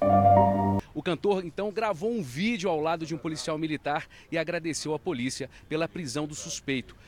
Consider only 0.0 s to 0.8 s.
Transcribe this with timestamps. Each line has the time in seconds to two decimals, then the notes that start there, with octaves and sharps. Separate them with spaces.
0.02 G2 D5
0.09 F5
0.13 D5
0.19 G2
0.25 F5
0.37 G3 A#5
0.54 G2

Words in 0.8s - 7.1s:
O cantor então gravou um vídeo ao lado de um policial militar e agradeceu à polícia pela prisão do suspeito.